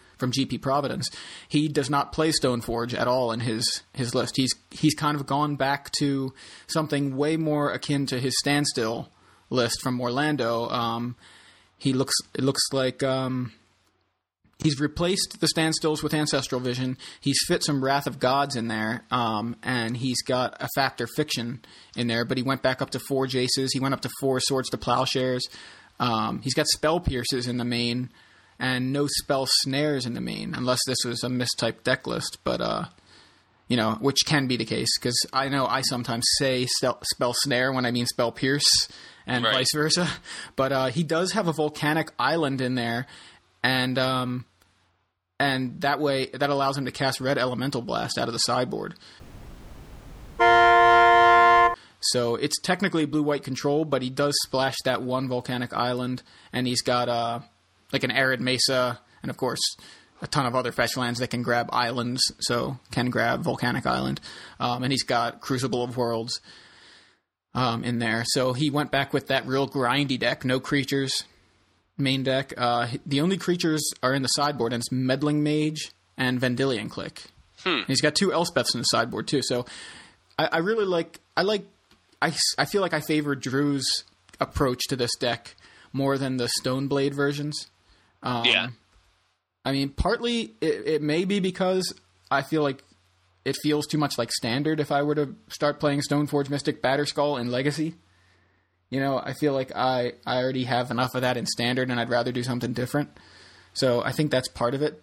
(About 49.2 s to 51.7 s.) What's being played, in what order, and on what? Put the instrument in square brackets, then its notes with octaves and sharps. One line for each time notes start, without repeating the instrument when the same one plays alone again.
[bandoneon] F4 A#4 C6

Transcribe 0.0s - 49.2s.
from GP Providence, he does not play Stoneforge at all in his his list. He's he's kind of gone back to something way more akin to his standstill list from Orlando. Um, he looks it looks like um, he's replaced the standstills with ancestral vision. He's fit some Wrath of Gods in there, um, and he's got a Fact or Fiction in there. But he went back up to four Jaces. He went up to four Swords to Plowshares. Um, he's got Spell Pierces in the main and no spell snares in the main, unless this was a mistyped deck list. But uh, you know, which can be the case because I know I sometimes say spell snare when I mean spell pierce, and right. vice versa. But uh, he does have a volcanic island in there, and um, and that way that allows him to cast red elemental blast out of the sideboard.